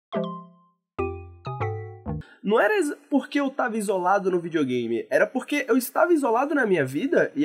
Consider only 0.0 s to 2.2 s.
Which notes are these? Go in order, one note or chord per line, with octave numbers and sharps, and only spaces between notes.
F3 G#3 G4 E5 C6
C6
F2 F4 G4 G5 D6 D#7
C3 G#5 D#6
G#2 F#4 A4 F#5 G5 B6
D2 G2 D#3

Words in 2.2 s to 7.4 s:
não era porque eu estava isolado no videogame, era porque eu estava isolado na minha vida e